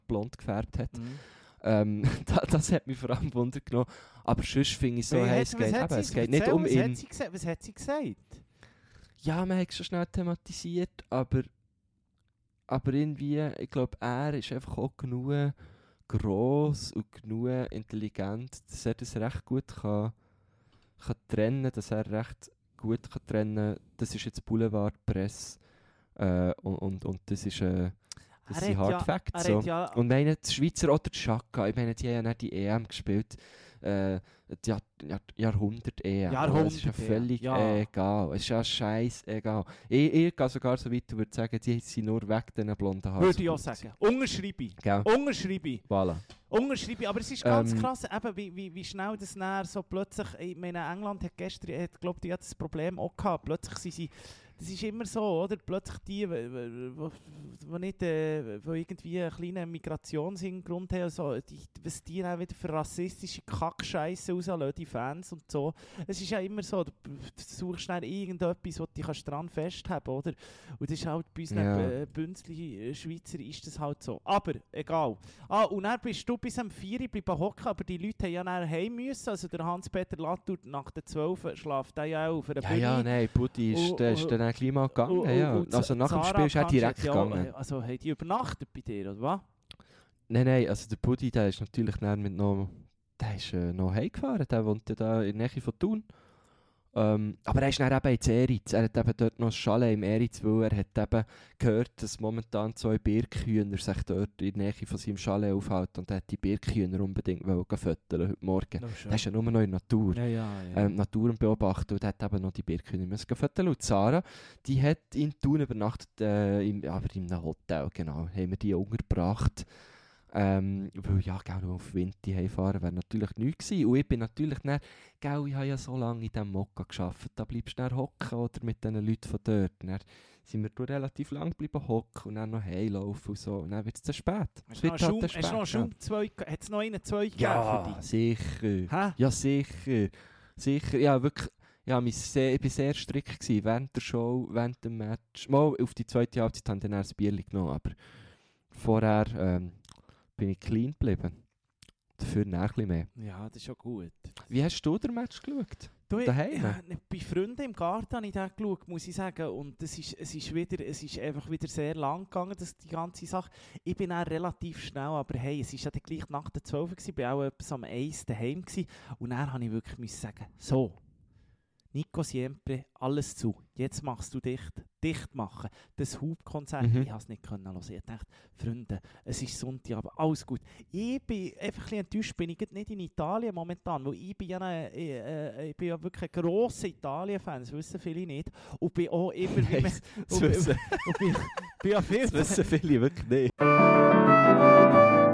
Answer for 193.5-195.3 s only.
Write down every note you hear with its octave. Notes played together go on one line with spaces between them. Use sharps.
D3 D5
F#3 A3 E4
D3
F#3 A3 E4
C#3 E5
G3 B3 E4
C#3 D5
G3 B3 E4
A2 D5
E3 B3 D4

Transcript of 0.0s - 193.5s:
blond gefärbt hat. Mhm. Ähm, das, das hat mich vor allem Wunder genommen. Aber sonst finde ich so, hey, es geht, eben, es geht nicht um was ihn. Hat gesagt? Was hat sie gesagt? Ja, man hat es schon schnell thematisiert, aber, aber irgendwie, ich glaube, er ist einfach auch genug gross und genug intelligent, dass er das recht gut kann, kann trennen dass er recht gut kann trennen das ist jetzt Boulevard Presse äh, und, und, und das ist äh, das Er sind Hard ja- Facts. So. ja... Und meine, die Schweizer oder die Schaka, ich meine, die haben ja nicht die EM gespielt, äh, die Jahr, Jahr, Jahrhundert-EM. Es ist ja Jahrhundert-EM, völlig ja. egal. Es ist ja scheiß egal. Ich, ich gehe sogar so weit würde sagen, die sind nur weg diesen blonden Haaren. Würde ich auch sagen. Unterschreibe. Gell? Unterschreibe. Voilà. Unterschreibe. Aber es ist ganz Ähm, krass, eben, wie, wie, wie schnell das näher so plötzlich... Ich meine, England hat gestern, hat, glaube ich, das Problem auch gehabt. Plötzlich sind sie... Das ist immer so, oder? Plötzlich die, die nicht, äh, wo irgendwie einen kleinen Migrationshintergrund haben, so, die, was die dann wieder für rassistische Kackscheiße rauslassen, die Fans und so. Es ist ja immer so, du, suchst dann irgendetwas, wo du dich dran festhalten oder? Und das ist halt bei unseren Ja. äh, Bünzli Schweizer ist das halt so. Aber, egal. Ah, und dann bist du bis am 4 Uhr bleiben hocken, aber die Leute haben ja dann heim müssen. Also der Hans-Peter Latour nach der 12 schlaft der ja auch auf einer Ja, Bühne. ja, nein, Buddy ist, Und- der ist und- dann gleich mal gegangen. Und- ja. und- und Also nach dem Sarah Spiel ist er direkt ja gegangen. Also haben die übernachtet bei dir, oder was? Nein, nein, also der Buddy, der ist natürlich mit noch, der ist äh, noch heimgefahren, der wohnt ja da in der Nähe von Thun. Ähm, aber er ist dann eben in Eritz, er hat eben dort noch ein Chalet im Eritz, weil er hat eben gehört, dass momentan zwei Birkhühner sich dort in der Nähe von seinem Chalet aufhalten und er hat die Birkhühner unbedingt füttern heute Morgen. Der ist ja nur noch in Natur. Ja, ja, ja. Ähm, Natur beobachten und hat eben noch die Birkhühner müssen füttern. Und Sarah, die hat in Thun übernachtet, äh, im, aber in einem Hotel, genau, haben wir die untergebracht. Ähm, weil ja, gell, nur auf Winti heimfahren wäre natürlich nichts gewesen. Und ich bin natürlich dann, gell, ich habe ja so lange in diesem Mokka gearbeitet, da bleibst du dann hocken oder mit diesen Leuten von dort. Dann sind wir durch relativ lang geblieben hocken und dann noch heimlaufen und so. Und dann wird es zu spät. Es Hast du noch Schaum, zu hast noch spät, Schaum zwei, hat es noch einen zwei gegeben ja, für dich? sicher. Hä? Ja, sicher. Sicher. Ja, wirklich. Ja, ich war sehr strikt gewesen. während der Show, während dem Match. Mal auf die zweite Halbzeit haben dann ein Bier genommen, aber vorher ähm, bin ich clean geblieben. Dafür noch ein bisschen mehr. Ja, das ist schon gut. Wie hast du den Match geschaut? Du, Daheim? Ja, bei Freunden im Garten habe ich den geschaut, muss ich sagen. Und es ist, es ist, wieder, es ist einfach wieder sehr lang gegangen, das, die ganze Sache. Ich bin auch relativ schnell, aber hey, es war ja dann gleich nach der 12 gewesen, ich war auch etwas am 1 daheim gewesen. Und dann habe ich wirklich sagen, so, Nico Siempre, alles zu. Jetzt machst du dicht. Dicht machen. Das Hauptkonzert, Mhm. ich konnte es nicht können hören. Ich dachte, Freunde, es ist Sonntag, aber alles gut. Ich bin einfach ein bisschen enttäuscht, bin ich nicht in Italien momentan, weil ich bin ja, ein, ich, äh, ich bin ja wirklich ein grosser Italien-Fan, das wissen viele nicht. Und bin auch immer, wie man, Das und, wissen, und bin, ja viel, das wissen viele wirklich nicht.